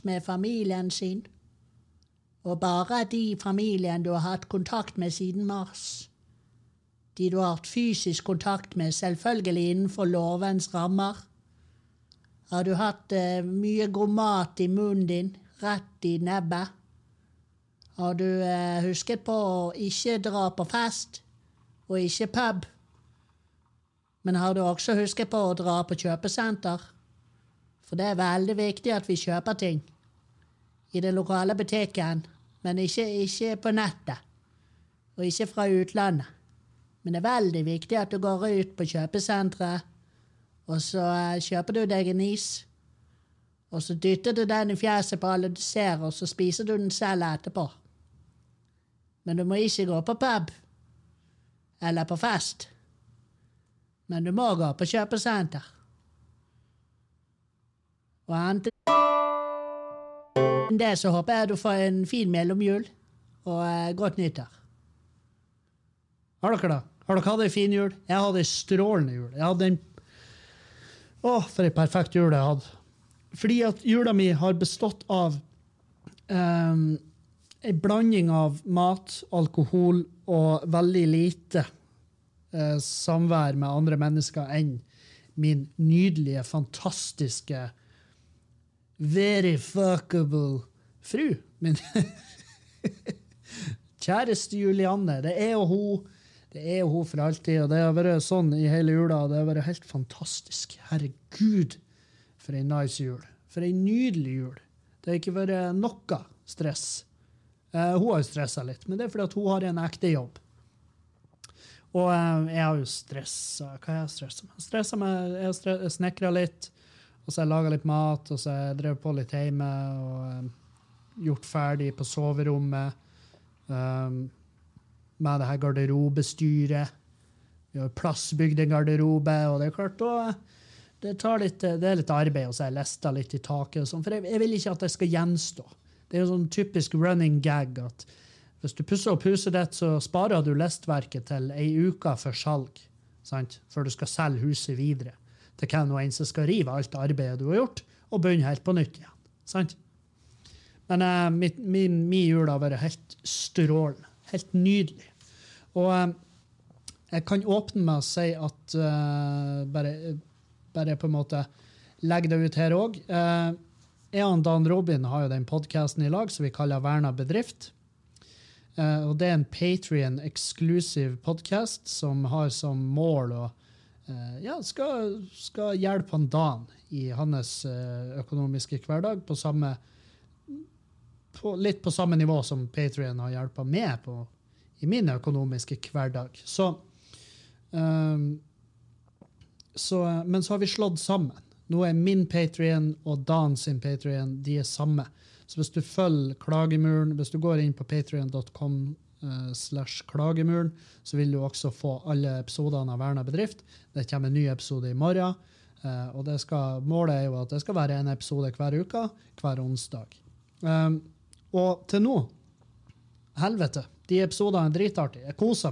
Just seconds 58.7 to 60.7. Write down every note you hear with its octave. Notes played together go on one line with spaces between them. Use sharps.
D4 E5 B5 D6
C3 A3 G4 C5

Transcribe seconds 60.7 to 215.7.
enn det så håper jeg du får en fin mellomjul og eh, godt nyttår. Har dere det? Har dere hatt ei en fin jul? Jeg hadde ei strålende jul. Jeg hadde en Å, for ei perfekt jul jeg hadde. Fordi at jula mi har bestått av um, ei blanding av mat, alkohol og veldig lite uh, samvær med andre mennesker enn min nydelige, fantastiske very fuckable fru. Min kjæreste Julianne. Det er jo hun. Det er jo hun for alltid, og det har vært sånn i hele jula. Det har vært helt fantastisk. Herregud, for ei nice jul. For ei nydelig jul. Det har ikke vært noe stress. Uh, hun har jo stressa litt, men det er fordi at hun har en ekte jobb. Og uh, jeg har jo stressa Hva har jeg stressa med? Jeg har snekra litt. Og så har jeg laga litt mat, og så har jeg drevet på litt hjemme og um, gjort ferdig på soverommet. Um, med det her garderobestyret. Vi har plassbygd en garderobe, og det er klart da, det, litt, det er litt arbeid, og så har jeg lista litt i taket. og sånn, For jeg, jeg, vil ikke at det skal gjenstå. Det er jo sånn typisk running gag at hvis du pusser opp huset ditt, så sparer du lestverket til ei uke før salg. Sant? Før du skal selge huset videre til hvem og en som skal rive alt arbeidet du har gjort, og begynne helt på nytt igjen. Sant? Men uh, min, min, min, jul har vært helt strålende. Helt nydelig. Og uh, jeg kan åpne med å si at uh, bare, bare, på en måte legge det ut her òg. jeg og Dan Robin har jo den podkasten i lag som vi kaller Verna bedrift. og Det er en Patrion-eksklusiv podkast som har som mål å Eh, ja, skal, skal hjelpe han Dan i hans eh, økonomiske hverdag på samme på, Litt på samme nivå som Patrion har hjulpet meg på i min økonomiske hverdag. Så, um, så, Men så har vi slått sammen. Nå er min Patrion og Dan sin Patrion de er samme. Så hvis du følger Klagemuren, hvis du går inn på patrion.com slash klagemuren, så vil du også få alle episodene av Verna bedrift. Det kommer en ny episode i morgen. Uh, og skal, målet er jo at det skal være en episode hver uke, hver onsdag. Um, og til nå Helvete! De episodene er dritartige. Jeg koser